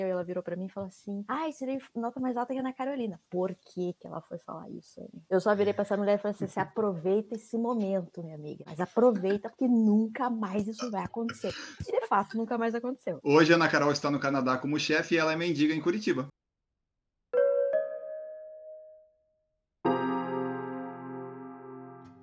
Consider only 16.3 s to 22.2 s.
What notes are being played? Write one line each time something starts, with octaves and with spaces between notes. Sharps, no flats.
B4 C#5
D#5
C3 F3 G4 G#4 C5 A#5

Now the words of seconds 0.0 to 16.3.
eu, e ela virou pra mim e falou assim: Ai, tirei nota mais alta que a Ana Carolina. Por que, que ela foi falar isso? Eu só virei pra essa mulher e falei assim: você aproveita esse momento, minha amiga. Mas aproveita, porque nunca mais isso vai acontecer. E de fato, nunca mais aconteceu. Hoje a Ana Carol está no Canadá como chefe e ela é mendiga em Curitiba.